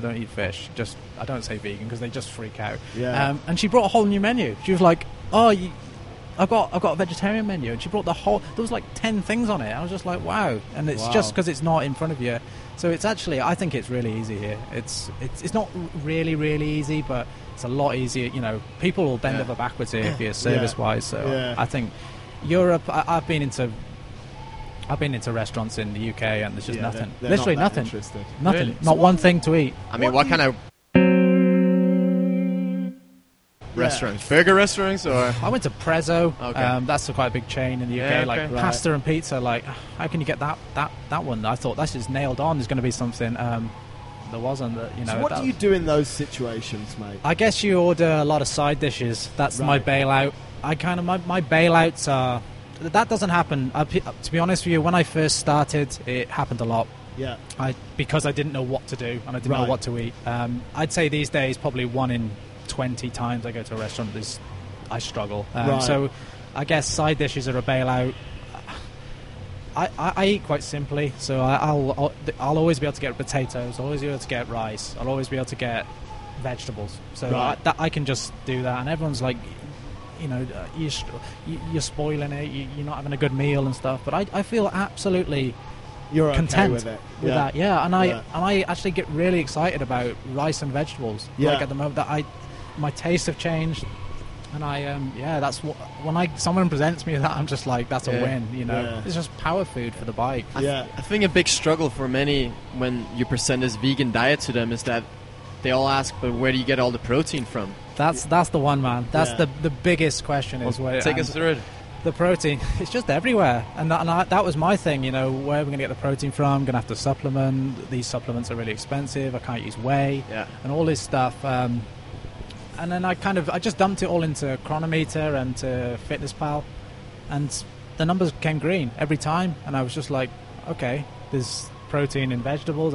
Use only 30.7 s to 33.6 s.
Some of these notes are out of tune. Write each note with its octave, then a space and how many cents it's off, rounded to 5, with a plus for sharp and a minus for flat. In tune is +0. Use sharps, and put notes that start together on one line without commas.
F#3 +0 C4 +0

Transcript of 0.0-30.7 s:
don't eat fish. Just I don't say vegan because they just freak out." Yeah. Um, and she brought a whole new menu. She was like, "Oh, you, I've got I've got a vegetarian menu," and she brought the whole. There was like ten things on it. I was just like, "Wow!" And it's Wow. just because it's not in front of you. So it's actually, I think it's really easy here. It's it's it's not really really easy, but it's a lot easier. You know, people will bend Yeah. over backwards here if you're service wise. So Yeah. I think Europe. I, I've been into I've been into restaurants in the UK and there's just Yeah, nothing. they're- they're Literally not nothing. interested. Nothing. Really? Not So one what- thing to eat. I mean, What what, kind of